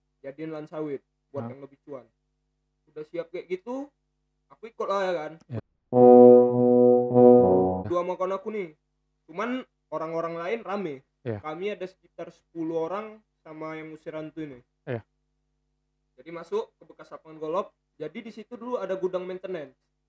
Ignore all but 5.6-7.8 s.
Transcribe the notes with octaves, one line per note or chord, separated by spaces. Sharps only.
B2
B2
B2
F#2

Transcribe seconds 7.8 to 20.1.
berdua sama kawan aku nih cuman orang-orang lain rame Ya. kami ada sekitar 10 orang sama yang musir hantu ini Ya. jadi masuk ke bekas lapangan golf jadi di situ dulu ada gudang maintenance